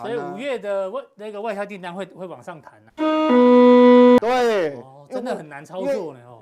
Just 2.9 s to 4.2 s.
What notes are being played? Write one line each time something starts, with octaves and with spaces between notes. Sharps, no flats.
D#4
B3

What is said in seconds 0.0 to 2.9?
所以五月的外那个外销订单会会往上弹啊。